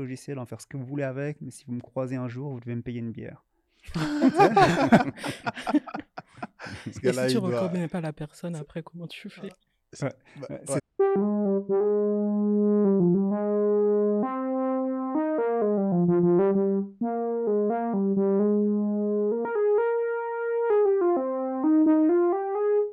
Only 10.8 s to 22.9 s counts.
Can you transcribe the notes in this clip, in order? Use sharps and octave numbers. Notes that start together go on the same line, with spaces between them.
G4
G3
G#3
G3
G3
G#3
G3
F3
G3
G#3
C4
D#4
A#3
G#3
G3
F3
F3
F3
G3
G3
A#3
G#3
A#3
G3
G3
G#3
A#3
A#4
G#4
A#4
G#4
G4
F4
C4
D#4
D#4
F4
G4
G#4